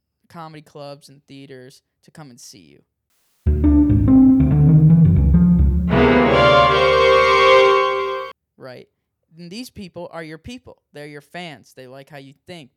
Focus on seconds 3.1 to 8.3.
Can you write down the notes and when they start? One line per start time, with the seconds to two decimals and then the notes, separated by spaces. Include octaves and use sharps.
3.47 D2
3.64 D4
3.90 G#1
4.08 C4
4.40 D2
4.52 D3
4.69 D#3
4.90 E3
5.05 F#1
5.16 C#2
5.34 F3
5.59 C#2
5.89 D2 C3 E3 G#3 A#3 B3
6.30 C#5 D5 F5 C6
6.71 G4 A#4 C5 C#6 G6